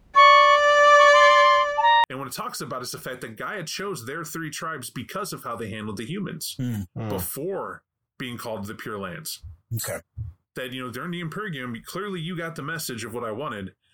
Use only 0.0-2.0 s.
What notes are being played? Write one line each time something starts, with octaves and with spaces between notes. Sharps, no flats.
D5 C#6
D6
C#6
C6
A5
A#5